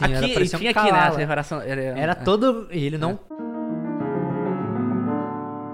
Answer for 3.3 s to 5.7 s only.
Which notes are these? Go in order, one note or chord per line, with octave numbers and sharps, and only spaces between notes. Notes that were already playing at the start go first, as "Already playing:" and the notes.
Already playing: D#4
A#3
D#4
E3
D4
C#3
F3
C#3
F#3
A2
B3
F#3
D3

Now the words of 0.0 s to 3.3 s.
era, Aqui, parecia um tinha aqui, né? cavalo. A. Era, Era é. todo. E ele não.